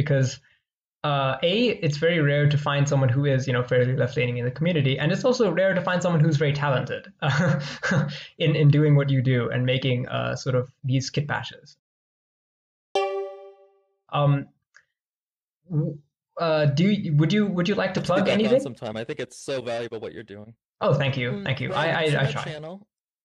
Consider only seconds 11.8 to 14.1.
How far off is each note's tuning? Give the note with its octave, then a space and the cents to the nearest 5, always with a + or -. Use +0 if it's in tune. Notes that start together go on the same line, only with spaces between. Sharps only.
G4 +0 D5 -35